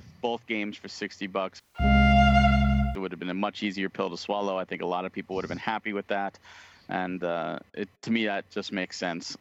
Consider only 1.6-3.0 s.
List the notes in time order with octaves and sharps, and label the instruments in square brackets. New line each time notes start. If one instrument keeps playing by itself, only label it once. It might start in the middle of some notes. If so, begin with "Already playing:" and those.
[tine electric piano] C2 C3 G#3 [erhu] F5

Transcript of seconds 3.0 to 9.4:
It would have been a much easier pill to swallow. I think a lot of people would have been happy with that. And uh, it, to me, that just makes sense.